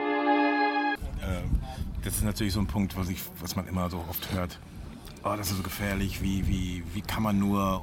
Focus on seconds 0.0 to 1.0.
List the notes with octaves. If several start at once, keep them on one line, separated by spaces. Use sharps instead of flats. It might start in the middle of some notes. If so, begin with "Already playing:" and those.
Already playing: D4 F4 G#4
G#5